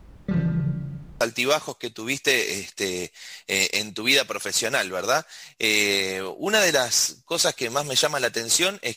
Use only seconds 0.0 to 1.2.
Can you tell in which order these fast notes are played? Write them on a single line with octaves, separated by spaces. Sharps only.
G3 F3 E3 C#3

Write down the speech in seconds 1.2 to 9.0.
altibajos que tuviste este, eh, en tu vida profesional, ¿verdad? Eh, una de las cosas que más me llama la atención es